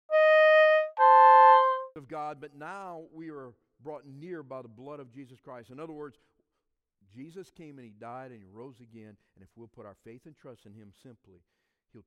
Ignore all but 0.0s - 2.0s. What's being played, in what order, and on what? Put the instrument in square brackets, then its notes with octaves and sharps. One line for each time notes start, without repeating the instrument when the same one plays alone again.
[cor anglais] D#5
[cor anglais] C5 [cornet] A5